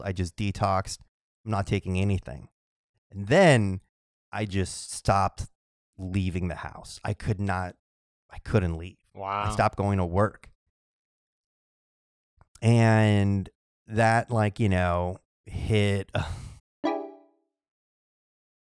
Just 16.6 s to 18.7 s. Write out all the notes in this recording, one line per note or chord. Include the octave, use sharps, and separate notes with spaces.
D4 E4 G4 G#4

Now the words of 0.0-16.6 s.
I just detoxed. I'm not taking anything. And then I just stopped leaving the house. I could not, I couldn't leave. Wow. I stopped going to work. And that, like, you know, hit a,